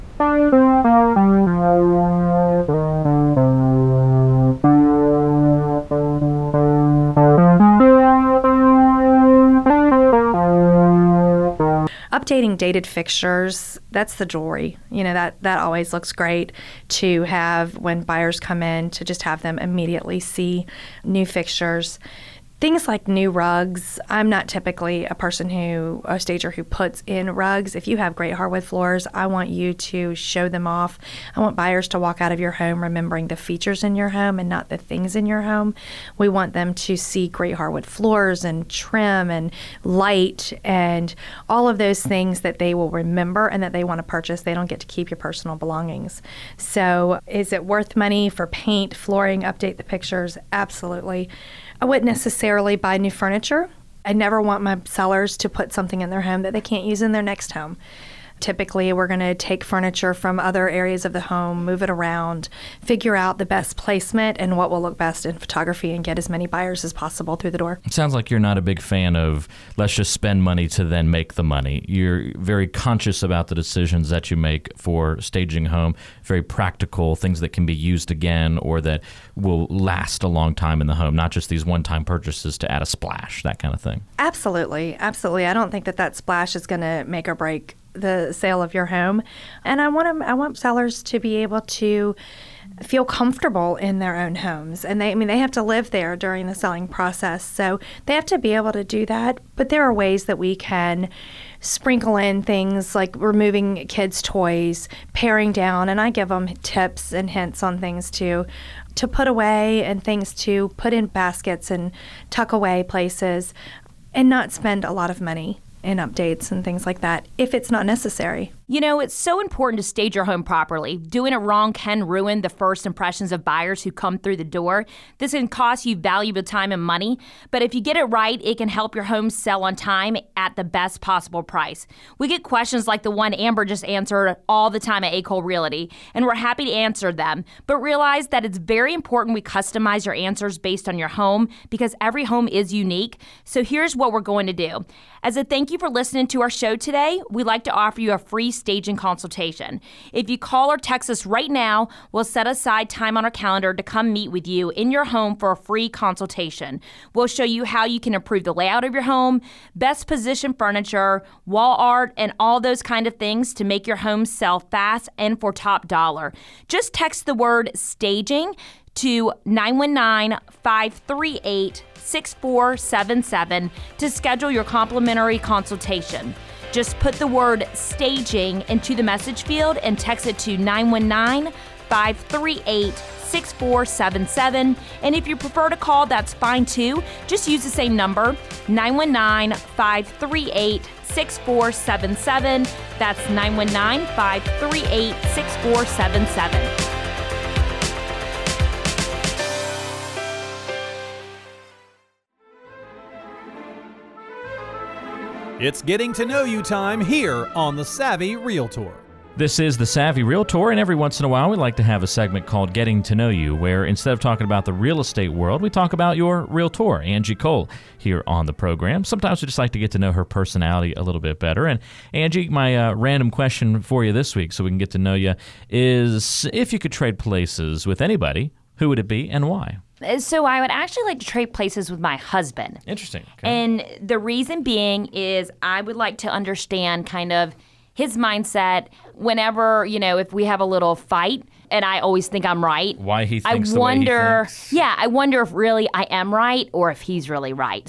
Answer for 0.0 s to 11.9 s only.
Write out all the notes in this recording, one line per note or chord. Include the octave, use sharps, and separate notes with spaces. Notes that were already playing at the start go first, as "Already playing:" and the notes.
D4
C4
A#3
G3
F3
D3
D#3
D3
C3
D3
D3
D3
D3
D3
F3
G#3
C4
C4
C4
D4
C4
A#3
F3
D#3